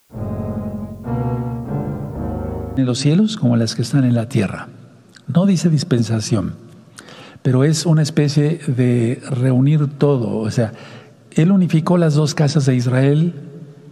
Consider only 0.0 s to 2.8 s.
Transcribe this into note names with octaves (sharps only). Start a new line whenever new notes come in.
F#1 A2 G#3
C#2 B2 A#3
F#1 C#2 A#2 D3 G3
G#1 D#2 F#3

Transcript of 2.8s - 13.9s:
en los cielos como las que están en la tierra. No dice dispensación, pero es una especie de reunir todo, o sea, Él unificó las dos casas de Israel,